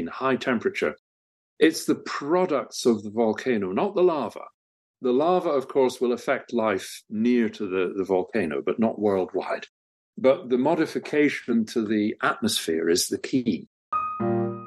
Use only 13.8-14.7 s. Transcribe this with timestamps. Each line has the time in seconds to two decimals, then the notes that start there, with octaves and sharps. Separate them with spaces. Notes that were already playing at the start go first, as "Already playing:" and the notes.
13.93 D#6
14.20 A#2 G3 A#3 F4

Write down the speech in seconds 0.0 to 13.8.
High temperature. It's the products of the volcano, not the lava. The lava, of course, will affect life near to the, the volcano, but not worldwide. But the modification to the atmosphere is the key.